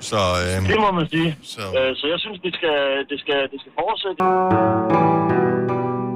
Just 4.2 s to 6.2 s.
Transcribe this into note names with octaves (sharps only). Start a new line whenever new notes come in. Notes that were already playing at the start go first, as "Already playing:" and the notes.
Already playing: F#3
A2
E3 G3
B2
G3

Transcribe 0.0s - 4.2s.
Så, øh, Det må man sige. Så. Øh, så jeg synes, det skal, det, skal, det skal fortsætte.